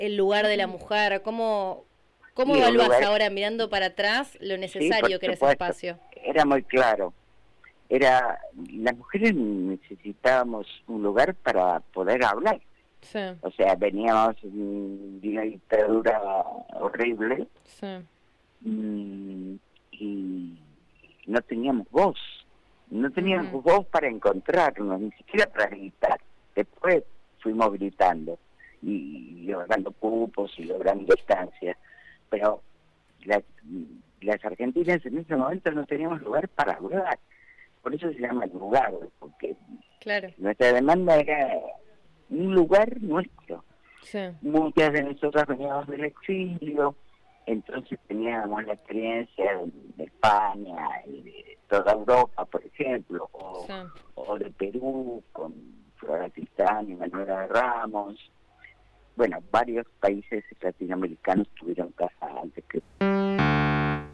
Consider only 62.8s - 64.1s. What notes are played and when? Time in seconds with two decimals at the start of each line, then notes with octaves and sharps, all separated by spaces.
63.01 G3
63.39 D2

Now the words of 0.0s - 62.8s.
el lugar de la mujer? ¿Cómo, cómo evaluás ahora, mirando para atrás, lo necesario que era ese espacio? Era muy claro. Era, las mujeres necesitábamos un lugar para poder hablar. O sea, veníamos de una dictadura horrible mm, y no teníamos voz no teníamos voz para encontrarnos, ni siquiera para gritar. Después fuimos gritando y, logrando cupos y logrando distancias, pero las, las argentinas en ese momento no teníamos lugar para hablar. Por eso se llama lugar, porque nuestra demanda era un lugar nuestro. Muchas de nosotras veníamos del exilio, entonces teníamos la experiencia de, España y de toda Europa, por ejemplo, o, de Perú con Flora Tristán y Manuela Ramos. Bueno, varios países latinoamericanos tuvieron casa antes que